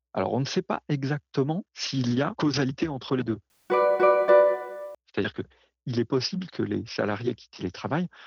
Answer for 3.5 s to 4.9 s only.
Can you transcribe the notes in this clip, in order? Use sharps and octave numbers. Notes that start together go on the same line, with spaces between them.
F#4 B4 D5
F#4 B4 D5
F#4 B4 D5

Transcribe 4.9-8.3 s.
C'est-à-dire que il est possible que les salariés qui télétravaillent